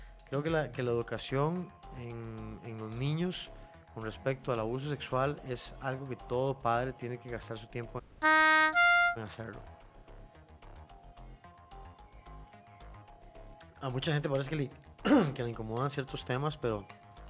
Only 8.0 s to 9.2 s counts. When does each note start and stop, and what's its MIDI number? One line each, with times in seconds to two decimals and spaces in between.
8.24 8.68 63
8.75 9.12 77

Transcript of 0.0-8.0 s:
Creo que la, que la educación en, en los niños con respecto al abuso sexual es algo que todo padre tiene que gastar su tiempo